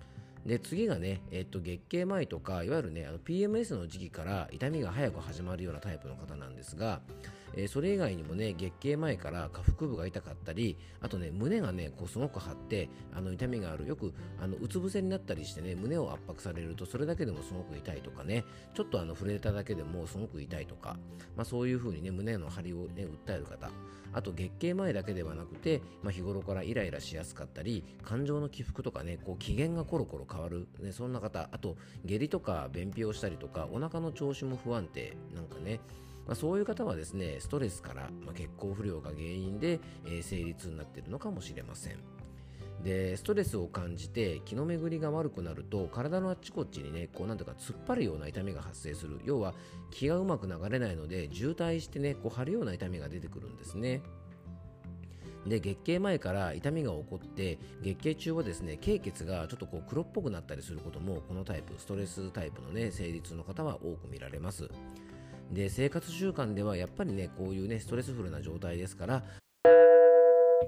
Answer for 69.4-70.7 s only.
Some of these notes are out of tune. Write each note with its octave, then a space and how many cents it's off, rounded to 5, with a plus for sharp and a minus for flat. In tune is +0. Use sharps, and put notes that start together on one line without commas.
B4 +0 E5 +45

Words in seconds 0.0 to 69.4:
で次がね、えっと、月経前とかいわゆるねあの PMS の時期から痛みが早く始まるようなタイプの方なんですが、えー、それ以外にもね月経前から下腹部が痛かったりあとね胸がねこうすごく張ってあの痛みがある。よくあのうつ伏せになったりしてね胸を圧迫されるとそれだけでもすごく痛いとかねちょっとあの触れただけでもすごく痛いとか、まあ、そういう風にね胸の張りをね訴える方。あと月経前だけではなくて、まあ、日頃からイライラしやすかったり感情の起伏とかねこう機嫌がコロコロ変わる、ね、そんな方あと下痢とか便秘をしたりとかお腹の調子も不安定なんかね。まあ、そういう方はですねストレスから、まあ、血行不良が原因で、えー、生理痛になっているのかもしれません。でストレスを感じて気の巡りが悪くなると体のあっちこっちにねこうなんとか突っ張るような痛みが発生する。要は気がうまく流れないので渋滞してねこう張るような痛みが出てくるんですね。で月経前から痛みが起こって月経中はですね経血がちょっとこう黒っぽくなったりすることもこのタイプストレスタイプのね生理痛の方は多く見られます。で生活習慣ではやっぱりねこういうねストレスフルな状態ですから